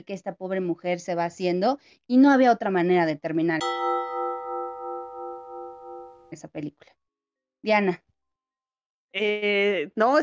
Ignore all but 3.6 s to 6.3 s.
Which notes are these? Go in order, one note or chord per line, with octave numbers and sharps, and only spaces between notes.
F4 B4 G5 A#5 D#6 E6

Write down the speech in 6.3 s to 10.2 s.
esa película. Diana. Eh, no,